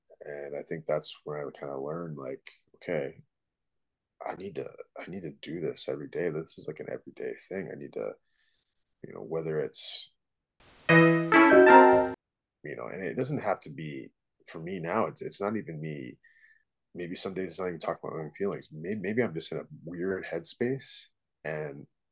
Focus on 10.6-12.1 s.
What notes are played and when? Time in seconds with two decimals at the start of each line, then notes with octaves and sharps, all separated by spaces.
10.89 E3 D#5
11.32 C#4 E4 A4
11.50 F#4 D#5 G6
11.66 C4 A#4 A5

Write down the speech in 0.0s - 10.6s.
and I think that's where I kind of learned like, okay, I need to I need to do this every day. This is like an everyday thing. I need to, you know, whether it's,